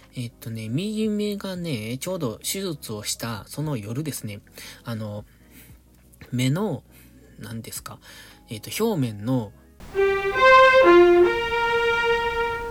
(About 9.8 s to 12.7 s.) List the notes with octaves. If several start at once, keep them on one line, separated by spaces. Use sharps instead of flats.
G4
C5
F4
A#4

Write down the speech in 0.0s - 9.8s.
えっとね、右目がね、ちょうど手術をしたその夜ですね、あの、目の、何ですか、えっと、表面の